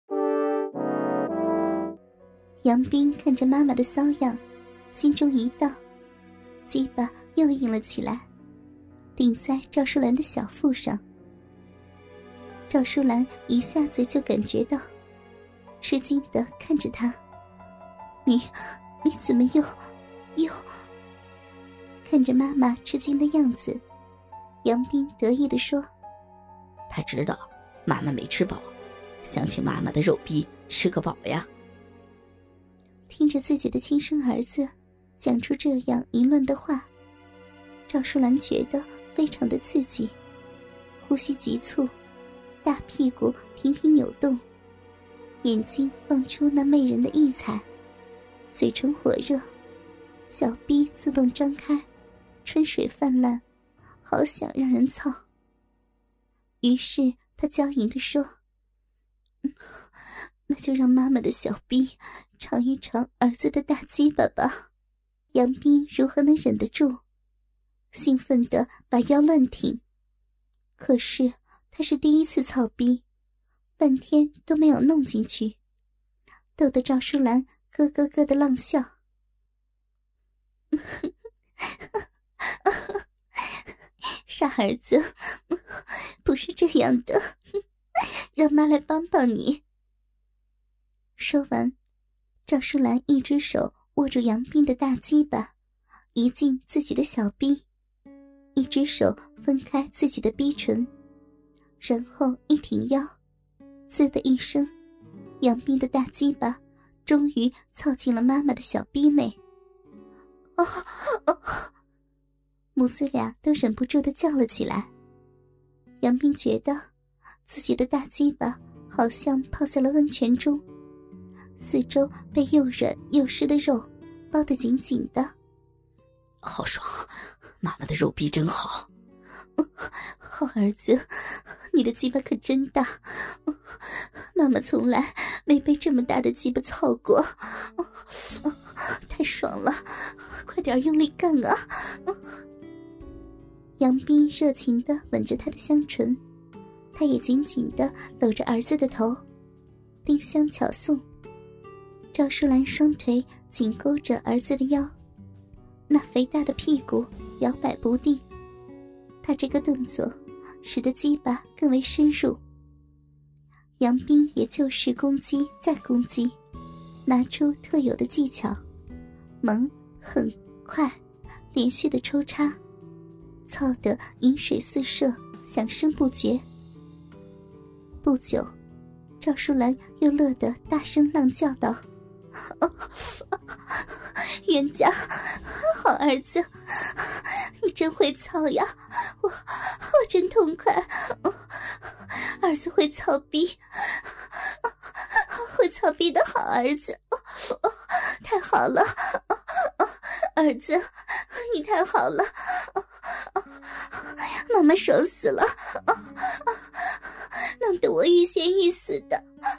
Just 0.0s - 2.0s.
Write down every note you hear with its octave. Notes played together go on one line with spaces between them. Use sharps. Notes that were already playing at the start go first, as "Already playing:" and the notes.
D4 G4 A4
C#3 F#3 A3 B3 C#4 D#4
F2 G3 A3 E4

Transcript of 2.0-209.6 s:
杨斌看着妈妈的骚样，心中一荡，鸡巴又硬了起来，顶在赵淑兰的小腹上。赵淑兰一下子就感觉到，吃惊的看着他：“你，你怎么又，又？”看着妈妈吃惊的样子，杨斌得意的说：“他知道妈妈没吃饱，想请妈妈的肉逼吃个饱呀。”听着自己的亲生儿子讲出这样淫乱的话，赵淑兰觉得非常的刺激，呼吸急促，大屁股频频扭动，眼睛放出那媚人的异彩，嘴唇火热，小臂自动张开，春水泛滥，好想让人操。于是他娇吟的说：“那就让妈妈的小逼尝一尝儿子的大鸡巴吧。”杨斌如何能忍得住？兴奋的把腰乱挺。可是他是第一次操逼，半天都没有弄进去，逗得赵淑兰咯咯咯的浪笑。傻儿子，不是这样的，让妈来帮帮你。说完，赵淑兰一只手握住杨斌的大鸡巴，移进自己的小臂，一只手分开自己的逼唇，然后一挺腰，滋的一声，杨斌的大鸡巴终于凑进了妈妈的小臂内。啊啊！母子俩都忍不住的叫了起来。杨斌觉得自己的大鸡巴好像泡在了温泉中，四周被又软又湿的肉包得紧紧的，好爽！妈妈的肉壁真好，好儿子，你的鸡巴可真大，妈妈从来没被这么大的鸡巴操过，太爽了！快点用力干啊！杨斌热情的吻着她的香唇，他也紧紧的搂着儿子的头，丁香巧送。赵淑兰双腿紧勾着儿子的腰，那肥大的屁股摇摆不定。他这个动作使得鸡巴更为深入。杨斌也就是攻击再攻击，拿出特有的技巧，猛、狠、快，连续的抽插。操得饮水四射，响声不绝。不久，赵淑兰又乐得大声浪叫道：“冤家，好儿子，你真会操呀！我我真痛快，儿子会操逼，会操逼的好儿子，太好了，儿子，你太好了。”妈妈爽死了，弄得我欲仙欲死的，